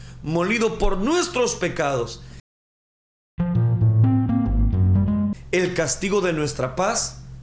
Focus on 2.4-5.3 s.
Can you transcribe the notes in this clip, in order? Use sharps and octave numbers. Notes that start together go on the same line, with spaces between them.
F3
A#2
A2
C4
A#3
G#1
F#2
G3
G#3